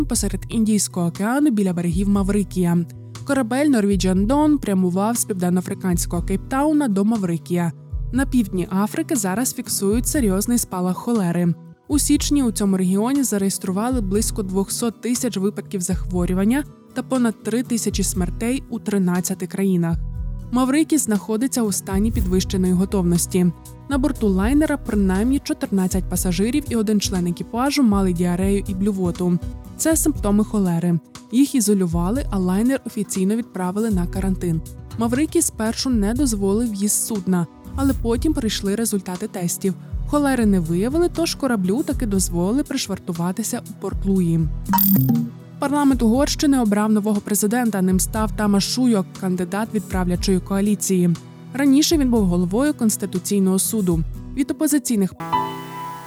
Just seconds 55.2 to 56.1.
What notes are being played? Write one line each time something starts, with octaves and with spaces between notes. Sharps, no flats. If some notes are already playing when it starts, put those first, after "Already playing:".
Already playing: E3
C3 A5 B5